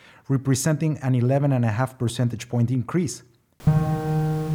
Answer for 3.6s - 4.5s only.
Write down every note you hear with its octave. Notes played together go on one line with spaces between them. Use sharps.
D#3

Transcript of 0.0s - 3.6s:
representing an 11.5 percentage point increase.